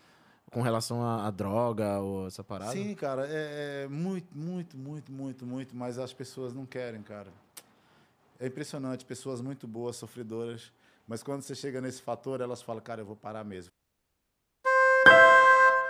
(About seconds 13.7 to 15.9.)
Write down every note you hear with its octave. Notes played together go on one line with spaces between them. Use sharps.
C5
C5 E5 G6